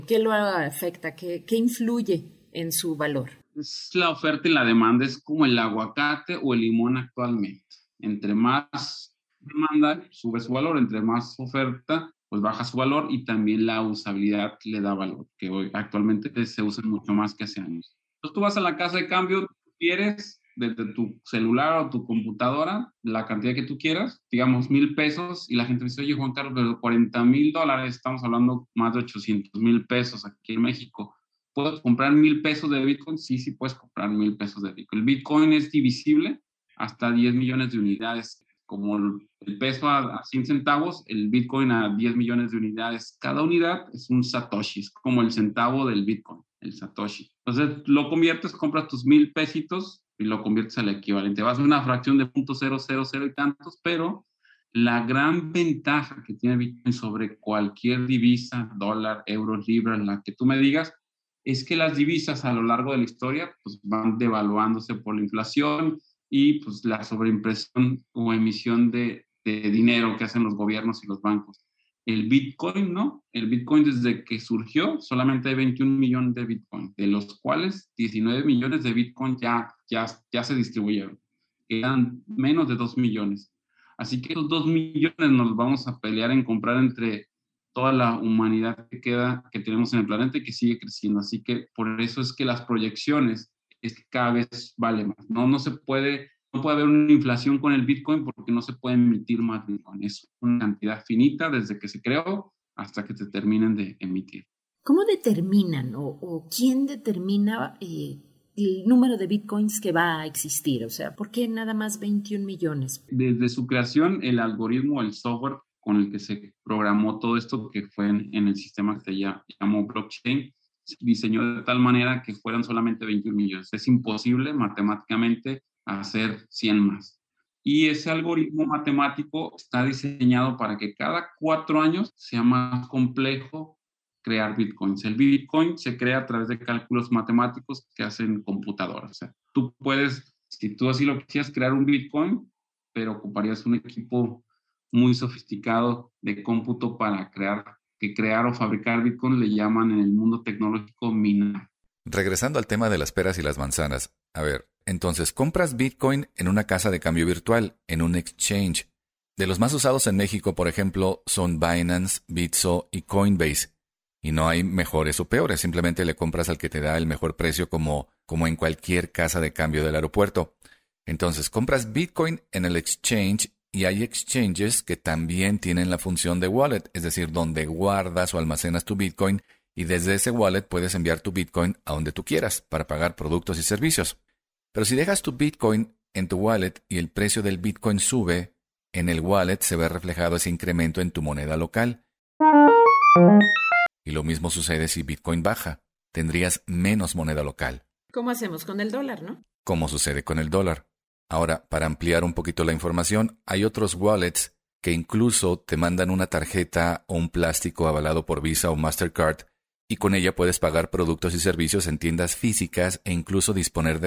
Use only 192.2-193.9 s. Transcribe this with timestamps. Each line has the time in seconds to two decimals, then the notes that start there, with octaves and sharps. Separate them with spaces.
192.40 D#4
192.53 D4
192.68 A#4
192.86 C#6
193.02 D6
193.16 F3
193.28 G#3
193.41 A#6
193.56 E6
193.72 F5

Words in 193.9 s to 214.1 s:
y lo mismo sucede si Bitcoin baja, tendrías menos moneda local. ¿Cómo hacemos con el dólar, no? Como sucede con el dólar. Ahora, para ampliar un poquito la información, hay otros wallets que incluso te mandan una tarjeta o un plástico avalado por Visa o Mastercard y con ella puedes pagar productos y servicios en tiendas físicas e incluso disponer de